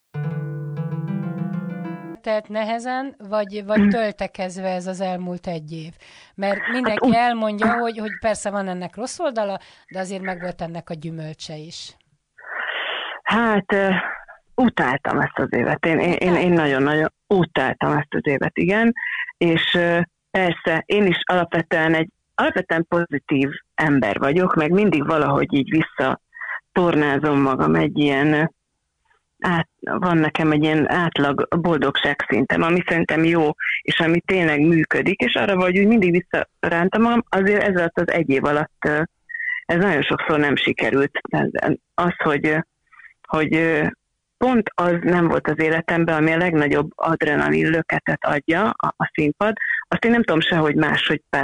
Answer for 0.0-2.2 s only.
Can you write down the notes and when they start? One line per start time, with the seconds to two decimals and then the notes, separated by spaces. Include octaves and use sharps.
0.14 D3
0.23 E3
0.30 D3
0.77 E3
0.91 E3
1.08 G3
1.23 F3
1.38 E3
1.53 F3
1.69 D4
1.84 E4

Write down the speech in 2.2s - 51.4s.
telt nehezen, vagy, vagy töltekezve ez az elmúlt egy év? Mert mindenki úgy- elmondja, hogy, hogy persze van ennek rossz oldala, de azért megvolt ennek a gyümölcse is. Hát utáltam ezt az évet. Én, én, én, nagyon-nagyon utáltam ezt az évet, igen. És persze, én is alapvetően egy alapvetően pozitív ember vagyok, meg mindig valahogy így vissza tornázom magam egy ilyen át, van nekem egy ilyen átlag boldogság szintem, ami szerintem jó, és ami tényleg működik, és arra vagy úgy mindig visszarántam magam, azért ez alatt az egy év alatt ez nagyon sokszor nem sikerült. Az, hogy, hogy pont az nem volt az életemben, ami a legnagyobb adrenalin löketet adja a, a színpad, azt én nem tudom sehogy máshogy